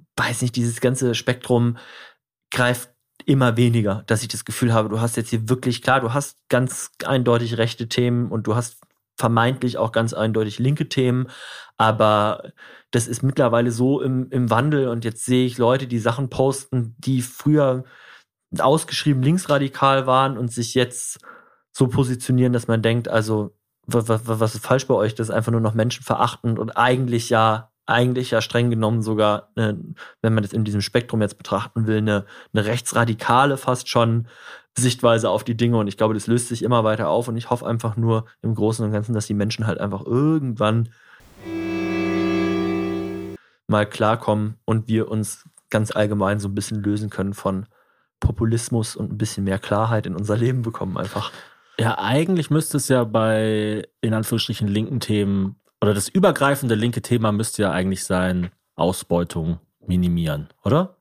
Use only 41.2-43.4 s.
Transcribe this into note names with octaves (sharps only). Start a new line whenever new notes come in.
G2 F#3 E4